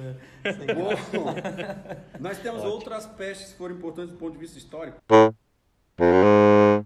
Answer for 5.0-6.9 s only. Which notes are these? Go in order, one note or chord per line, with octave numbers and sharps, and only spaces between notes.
A2
F2
F#2
G#2